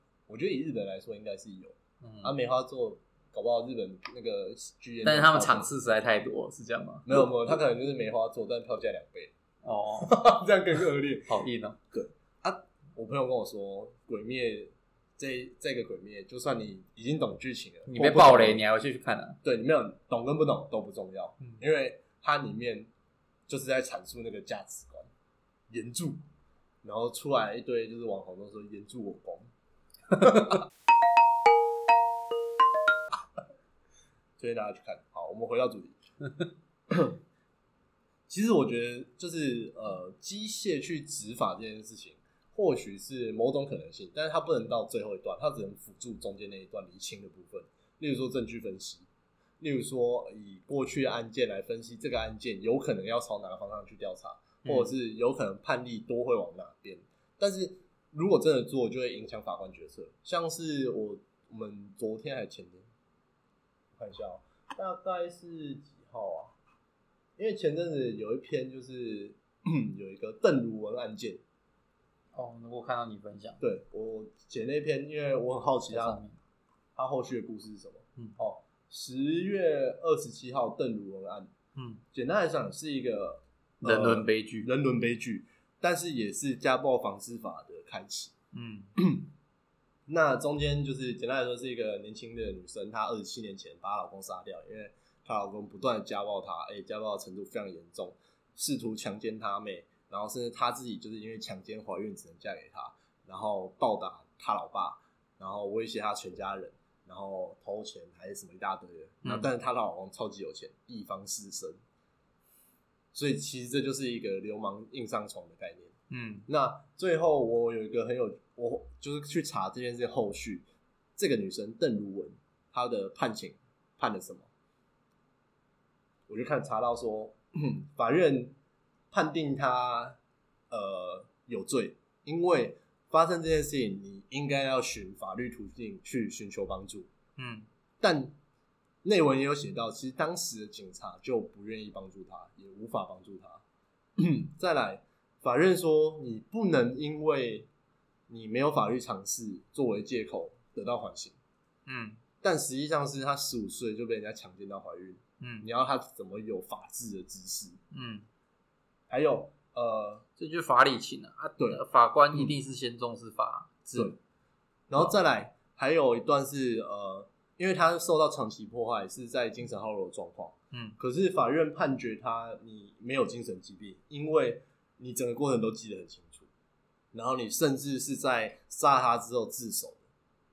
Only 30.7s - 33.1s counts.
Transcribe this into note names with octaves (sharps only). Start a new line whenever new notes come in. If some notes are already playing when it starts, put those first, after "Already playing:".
A#5
F5
A#5
A#4 G#5
F5 A#5
A#4
C6
D#5
F6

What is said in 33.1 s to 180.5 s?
推荐大家去看。好，我们回到主题。其实我觉得就是呃，机械去执法这件事情，或许是某种可能性，但是它不能到最后一段，它只能辅助中间那一段厘清的部分，例如说证据分析，例如说以过去的案件来分析这个案件有可能要朝哪个方向去调查，嗯或者是有可能判例多会往哪边。但是如果真的做，就会影响法官决策。像是我我们昨天还是前天，我看一下哦、大概是几号啊？因为前阵子有一篇就是有一个邓如文案件，哦，我看到你分享对我写那篇，因为我很好奇他上面，他后续的故事是什么。嗯哦，十月二十七号邓如文案，嗯，简单来讲是一个呃人伦悲剧，人伦悲剧，但是也是家暴防治法的开启。嗯那中间就是简单来说，是一个年轻的女生，她二十七年前把她老公杀掉，因为她老公不断的家暴她，而且家暴的程度非常严重，试图强奸她妹，然后甚至她自己就是因为强奸怀孕，只能嫁给他，然后暴打她老爸，然后威胁她全家人，然后偷钱还是什么一大堆的。嗯那、但是她老公超级有钱，一方四生，所以其实这就是一个流氓硬上床的概念。嗯那最后我有一个很有，我就是去查这件事后续，这个女生邓如文她的判刑判了什么？我就看查到说，法院判定他呃有罪，因为发生这件事情，你应该要寻法律途径去寻求帮助，嗯。但内文也有写到，其实当时的警察就不愿意帮助他，也无法帮助他。再来，法院说你不能因为你没有法律常识作为借口得到缓刑，嗯但实际上是他十五岁就被人家强奸到怀孕，嗯你要他怎么有法治的知识？嗯，还有呃，这就是法理情啊！啊，对呃法官一定是先重视法治对，然后再来还有一段是呃，因为他受到长期迫害，是在精神耗弱的状况。嗯可是法院判决他你没有精神疾病，因为你整个过程都记得很清楚，然后你甚至是在杀他之后自首的，